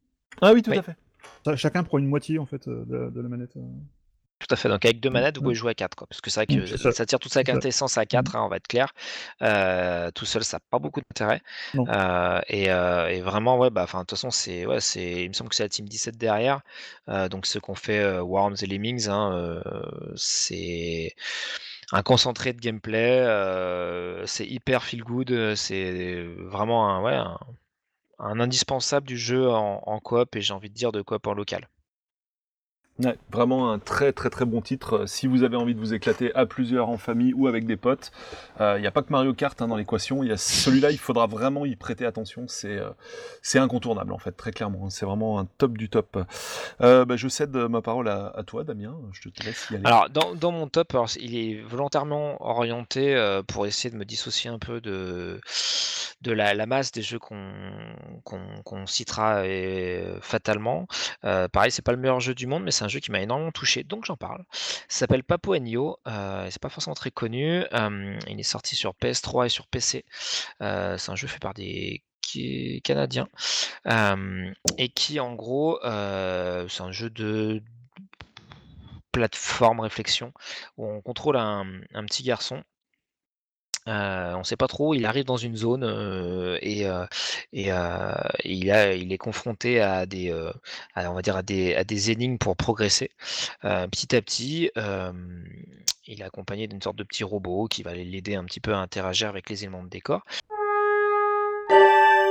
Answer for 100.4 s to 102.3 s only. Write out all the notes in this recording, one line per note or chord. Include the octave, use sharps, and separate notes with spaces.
G#4
G4 D5 A5 G6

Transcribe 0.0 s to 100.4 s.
Ah oui, tout Oui. à fait. Chacun prend une moitié en fait euh, de, de la manette. Tout à fait. Donc avec deux manettes, vous pouvez jouer à 4, quoi. Parce que c'est vrai que Mm, ça. ça. tire toute sa quintessence à 4, hein, on va être clair. Euh, tout seul, ça n'a pas beaucoup d'intérêt. Euh, et, euh, et vraiment, ouais, bah, enfin, de toute façon, c'est, ouais, c'est, il me semble que c'est la team 17 derrière. Euh, donc ceux qu'on fait euh, Worms et Lemmings, hein, euh, c'est un concentré de gameplay. euh, c'est hyper feel good. C'est vraiment un, ouais, un, un indispensable du jeu en, en coop et j'ai envie de dire de coop en local. Ouais, vraiment un très très très bon titre. Euh, Si vous avez envie de vous éclater à plusieurs en famille ou avec des potes, il n'y a pas que Mario Kart hein, dans l'équation. Il y a celui-là, il faudra vraiment y prêter attention. C'est euh, c'est incontournable en fait, très clairement. C'est vraiment un top du top. Euh, bah, je cède ma parole à, toi, Damien. Je te laisse. Alors, dans, dans mon top, alors, il est volontairement orienté euh, pour essayer de me dissocier un peu de, de la, masse des jeux qu'on qu'on qu'on citera euh, fatalement. Euh, pareil, c'est pas le meilleur jeu du monde, mais c'est un jeu qui m'a énormément touché, donc j'en parle. S'appelle Papo Nyo, euh, c'est pas forcément très connu. Euh, il est sorti sur PS3 et sur PC. Euh, c'est un jeu fait par des Canadiens euh, et qui, en gros, c'est un jeu de plateforme réflexion où on contrôle un petit garçon. Euh, on sait pas trop, il arrive dans une zone euh, et, euh, il, est confronté à des, énigmes pour progresser. Petit à petit, il est accompagné d'une sorte de petit robot qui va l'aider un petit peu à interagir avec les éléments de décor.